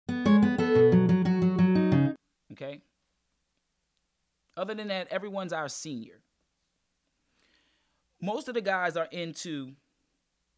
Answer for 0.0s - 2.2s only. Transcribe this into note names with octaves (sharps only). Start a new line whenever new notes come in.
B3
G#3 C#5
B3
B3 A4
B2
F#3
F#3
F#3 F#4
F#3
F#3
D#4
C#3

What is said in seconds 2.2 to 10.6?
Okay? Other than that, everyone's our senior. Most of the guys are into